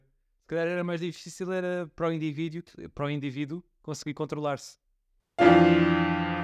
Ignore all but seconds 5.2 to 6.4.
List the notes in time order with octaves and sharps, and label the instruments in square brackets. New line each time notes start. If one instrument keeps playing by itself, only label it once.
[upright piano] F2 E3 F3 D4 F4 F5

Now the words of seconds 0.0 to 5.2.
Se calhar era mais difícil era para o indivíduo, para o indivíduo conseguir controlar-se.